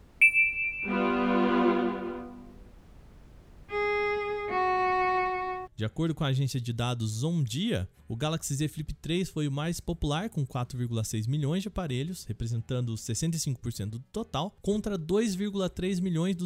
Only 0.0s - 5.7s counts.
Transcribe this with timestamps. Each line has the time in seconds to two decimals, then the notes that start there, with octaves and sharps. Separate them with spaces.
0.21 D7 E7
0.86 G3 B3 F4
3.71 G#4
4.50 F#4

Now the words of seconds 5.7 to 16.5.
De acordo com a agência de dados Omdia, o Galaxy Z Flip 3 foi o mais popular com 4,6 milhões de aparelhos, representando 65% do total, contra 2,3 milhões do